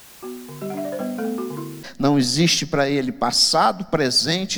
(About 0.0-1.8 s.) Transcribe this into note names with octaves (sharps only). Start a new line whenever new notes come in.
B3 F#4
D3
G3 G4
F#5
D4 E5
D5
C5
G3 B3 B4
A3 A4
B3
F#4
D3
E4